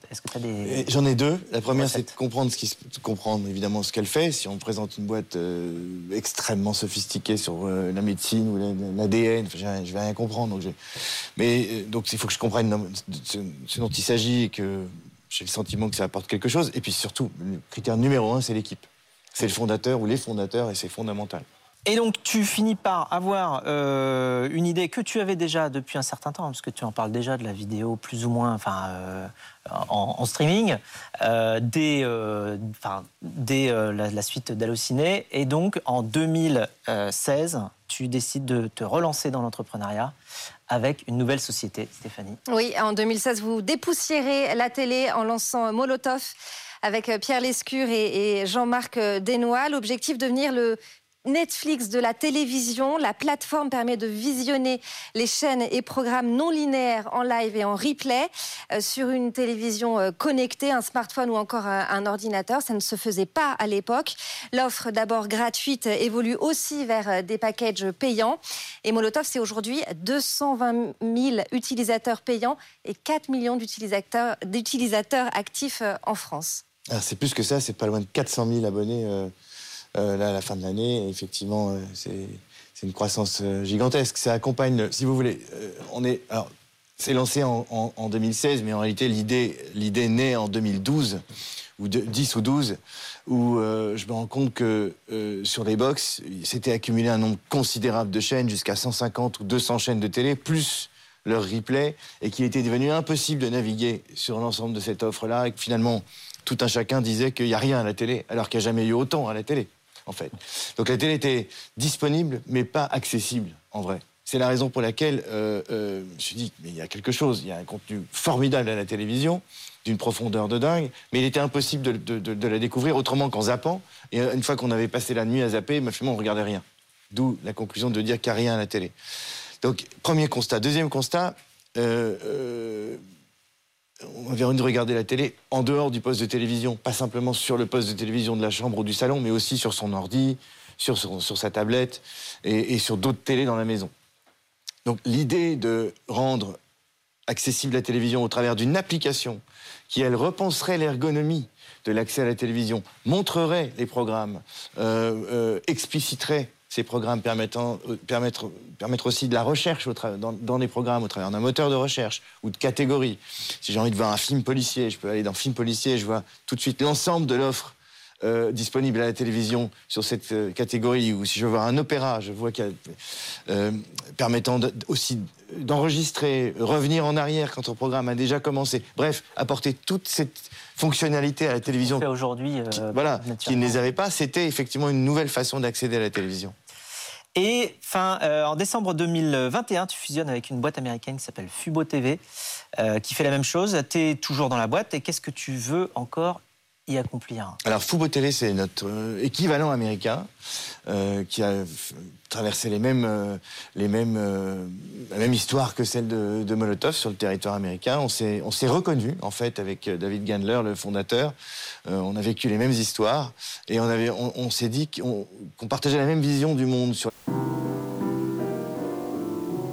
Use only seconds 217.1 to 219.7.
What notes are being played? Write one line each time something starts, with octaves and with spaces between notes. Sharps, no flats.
C3 D#3 G3 B3 E4
G3 B3 D4
C3 E3 G3
F3 A#3 D#4 G4
F#3 B3 D4 F4
A2 F3 A3 D4
C3 D#3 F#3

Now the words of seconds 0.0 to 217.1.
Est-ce que tu as des... J'en ai deux. La première, c'est de comprendre ce qui comprendre évidemment ce qu'elle fait. Si on présente une boîte extrêmement sophistiquée sur la médecine ou l'ADN, je vais rien comprendre. Donc Mais donc il faut que je comprenne ce dont il s'agit et que j'ai le sentiment que ça apporte quelque chose. Et puis surtout, le critère numéro un, c'est l'équipe c'est le fondateur ou les fondateurs et c'est fondamental. Et donc tu finis par avoir euh, une idée que tu avais déjà depuis un certain temps, parce que tu en parles déjà de la vidéo plus ou moins, enfin euh, en, streaming, euh, dès, la, la, suite d'Allociné. Et donc en 2016, tu décides de te relancer dans l'entrepreneuriat avec une nouvelle société, Stéphanie. Oui, en 2016, vous dépoussiérez la télé en lançant Molotov avec Pierre Lescure et Jean-Marc Desnois. L'objectif, devenir le Netflix de la télévision. La plateforme permet de visionner les chaînes et programmes non linéaires en live et en replay euh, sur une télévision euh, connectée, un smartphone ou encore un, ordinateur. Ça ne se faisait pas à l'époque. L'offre d'abord gratuite évolue aussi vers euh, des packages payants. Et Molotov, c'est aujourd'hui 220 000 utilisateurs payants et 4 millions d'utilisateurs actifs en France. Ah, c'est plus que ça, c'est pas loin de 400 000 abonnés. Euh, là, à la fin de l'année, effectivement, euh, c'est une croissance euh, gigantesque. Ça accompagne, si vous voulez, on est, alors, c'est lancé en, en, en, 2016, mais en réalité, l'idée, l'idée naît en 2012, ou de, 10 ou 12, où je me rends compte que sur les box, s'était accumulé un nombre considérable de chaînes, jusqu'à 150 ou 200 chaînes de télé, plus leur replay, et qu'il était devenu impossible de naviguer sur l'ensemble de cette offre-là, et que finalement, tout un chacun disait qu'il n'y a rien à la télé, alors qu'il n'y a jamais eu autant à la télé en fait. Donc la télé était disponible, mais pas accessible, en vrai. C'est la raison pour laquelle euh, euh, je me suis dit, mais il y a quelque chose, il y a un contenu formidable à la télévision, d'une profondeur de dingue, mais il était impossible de, la découvrir autrement qu'en zappant. Et une fois qu'on avait passé la nuit à zapper, ma on regardait rien. D'où la conclusion de dire qu'il n'y a rien à la télé. Donc, premier constat. Deuxième constat, euh, euh on avait envie de regarder la télé en dehors du poste de télévision, pas simplement sur le poste de télévision de la chambre ou du salon, mais aussi sur son ordi, sur, sur sa tablette et, sur d'autres télés dans la maison. Donc l'idée de rendre accessible la télévision au travers d'une application qui, elle, repenserait l'ergonomie de l'accès à la télévision, montrerait les programmes, euh, euh, expliciterait ces programmes permettant, euh, permettre, permettre aussi de la recherche au dans, dans les programmes au travers d'un moteur de recherche ou de catégories. Si j'ai envie de voir un film policier, je peux aller dans film policier, je vois tout de suite l'ensemble de l'offre euh, disponible à la télévision sur cette euh, catégorie, ou si je veux voir un opéra, je vois qu'il y a, euh, permettant aussi d'enregistrer, revenir en arrière quand le programme a déjà commencé. Bref, apporter toute cette fonctionnalité à la télévision. Aujourd'hui, voilà, qui ne les avait pas, c'était effectivement une nouvelle façon d'accéder à la télévision. Et euh, en décembre 2021, tu fusionnes avec une boîte américaine qui s'appelle Fubo TV, euh, qui fait la même chose. Tu es toujours dans la boîte et qu'est-ce que tu veux encore y accomplir? Alors Fubo TV, c'est notre euh, équivalent américain qui a traversé les mêmes, euh, les mêmes, euh, la même histoire que celle de, Molotov sur le territoire américain. On s'est, on s'est reconnu en fait avec David Gandler, le fondateur. Euh, on a vécu les mêmes histoires et on avait, on, s'est dit qu'on, qu'on partageait la même vision du monde sur